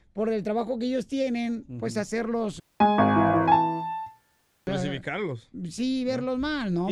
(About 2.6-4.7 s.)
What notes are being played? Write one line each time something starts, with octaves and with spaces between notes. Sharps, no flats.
G#3 G#5
G#1
E3
E3
G#5
A5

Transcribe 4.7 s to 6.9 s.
eh, Clasificarlos. sí, verlos mal, ¿no?